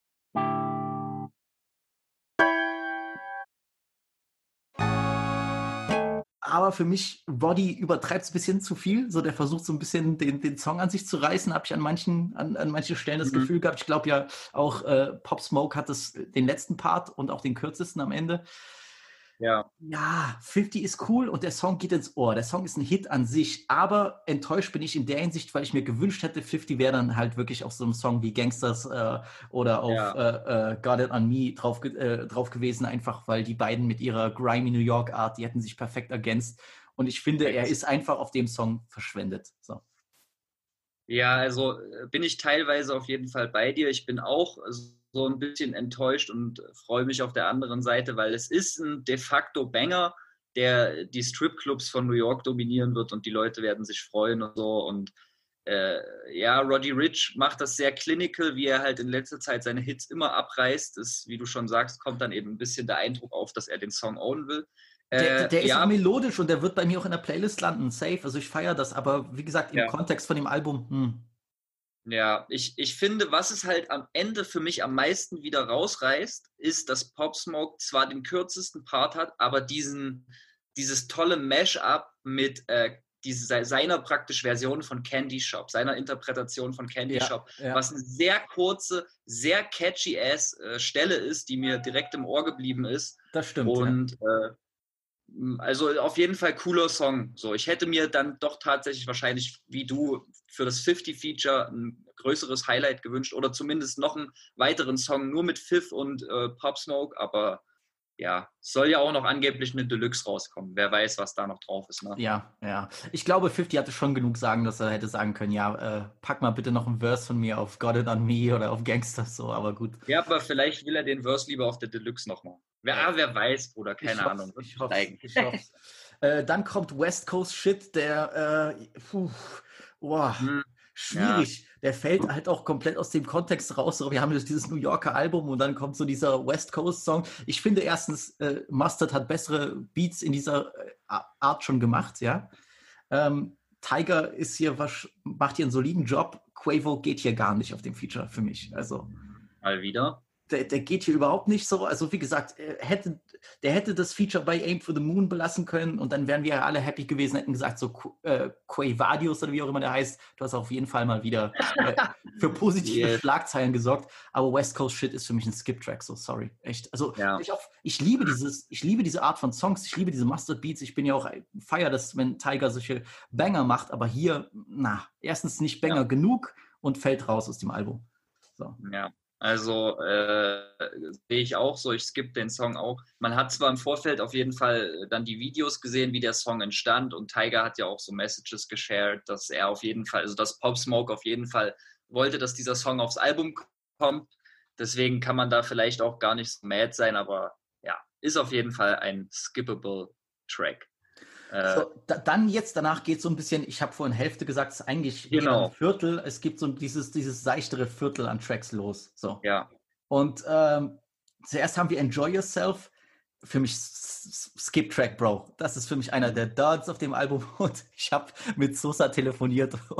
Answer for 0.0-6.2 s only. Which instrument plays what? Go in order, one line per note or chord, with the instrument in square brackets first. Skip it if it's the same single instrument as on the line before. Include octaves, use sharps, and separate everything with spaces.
[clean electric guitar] A2 D3 E4 G4
[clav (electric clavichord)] E4 [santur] C#5 G5 B5
[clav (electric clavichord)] A1 G#4 A5 [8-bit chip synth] A2 F#5 D#6 [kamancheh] C#4 C#5
[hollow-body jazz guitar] D#2 A3 G#5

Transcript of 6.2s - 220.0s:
Aber für mich, Roddy übertreibt es ein bisschen zu viel. So, der versucht so ein bisschen den, den Song an sich zu reißen, habe ich an manchen, an, an manchen Stellen das mhm. Gefühl gehabt. Ich glaube ja, auch äh, Pop Smoke hat das, den letzten Part und auch den kürzesten am Ende. Ja. Ja, 50 ist cool und der Song geht ins Ohr. Der Song ist ein Hit an sich, aber enttäuscht bin ich in der Hinsicht, weil ich mir gewünscht hätte, 50 wäre dann halt wirklich auf so einem Song wie Gangsters äh, oder auf ja. äh, äh, Got It On Me drauf, äh, drauf gewesen, einfach weil die beiden mit ihrer grimy New York Art, die hätten sich perfekt ergänzt. Und ich finde, er ist einfach auf dem Song verschwendet. So. Ja, also äh, bin ich teilweise auf jeden Fall bei dir. Ich bin auch so ein bisschen enttäuscht und freue mich auf der anderen Seite, weil es ist ein de facto Banger, der die Stripclubs von New York dominieren wird und die Leute werden sich freuen und so. Und äh, ja, Roddy Rich macht das sehr clinical, wie er halt in letzter Zeit seine Hits immer abreißt. Das, wie du schon sagst, kommt dann eben ein bisschen der Eindruck auf, dass er den Song ownen will. Der, äh, der ist ja. melodisch und der wird bei mir auch in der Playlist landen, safe. Also ich feiere das, aber wie gesagt, im ja. Kontext von dem Album, hm. Ja, ich, ich finde, was es halt am Ende für mich am meisten wieder rausreißt, ist, dass Pop Smoke zwar den kürzesten Part hat, aber diesen, dieses tolle Mash-up mit äh, diese, seiner praktisch Version von Candy Shop, seiner Interpretation von Candy ja, Shop, ja. was eine sehr kurze, sehr catchy ass äh, Stelle ist, die mir direkt im Ohr geblieben ist. Das stimmt. Und ja. äh, also auf jeden Fall cooler Song. So, ich hätte mir dann doch tatsächlich wahrscheinlich wie du für das 50 Feature ein größeres Highlight gewünscht oder zumindest noch einen weiteren Song nur mit Fifth und äh, Pop Smoke, aber ja, soll ja auch noch angeblich eine Deluxe rauskommen. Wer weiß, was da noch drauf ist. Ne? Ja, ja. Ich glaube, 50 hatte schon genug sagen, dass er hätte sagen können, ja, äh, pack mal bitte noch einen Verse von mir auf Got It On Me oder auf Gangsters, so, aber gut. Ja, aber vielleicht will er den Verse lieber auf der Deluxe nochmal. Wer, wer weiß, oder keine ich Ahnung. Ich hoffe, ich hoffe. äh, dann kommt West Coast Shit, der, äh, puh, boah. Hm schwierig. Ja. Der fällt halt auch komplett aus dem Kontext raus. wir haben jetzt dieses New Yorker Album und dann kommt so dieser West Coast Song. Ich finde erstens, äh, Mustard hat bessere Beats in dieser äh, Art schon gemacht, ja. Ähm, Tiger ist hier was, macht hier einen soliden Job. Quavo geht hier gar nicht auf dem Feature für mich. Also. Mal wieder der, der geht hier überhaupt nicht so. Also wie gesagt, hätte, der hätte das Feature bei Aim for the Moon belassen können und dann wären wir ja alle happy gewesen, hätten gesagt, so äh, Quavadius oder wie auch immer der heißt, du hast auf jeden Fall mal wieder äh, für positive yeah. Schlagzeilen gesorgt. Aber West Coast Shit ist für mich ein Skip-Track, so sorry. Echt. Also ja. ich, auch, ich liebe dieses, ich liebe diese Art von Songs, ich liebe diese Mustard Beats. Ich bin ja auch feier, dass wenn Tiger solche Banger macht, aber hier, na, erstens nicht Banger ja. genug und fällt raus aus dem Album. So. Ja. Also äh, sehe ich auch so, ich skippe den Song auch. Man hat zwar im Vorfeld auf jeden Fall dann die Videos gesehen, wie der Song entstand und Tiger hat ja auch so Messages geshared, dass er auf jeden Fall, also dass Pop Smoke auf jeden Fall wollte, dass dieser Song aufs Album kommt. Deswegen kann man da vielleicht auch gar nicht so mad sein, aber ja, ist auf jeden Fall ein skippable Track. Äh, so, da, dann jetzt, danach geht so ein bisschen, ich habe vorhin Hälfte gesagt, es ist eigentlich genau. ein Viertel, es gibt so dieses, dieses seichtere Viertel an Tracks los. So. Ja. Und ähm, zuerst haben wir Enjoy Yourself, für mich Skip Track, Bro. Das ist für mich einer der Duds auf dem Album. Und ich habe mit Sosa telefoniert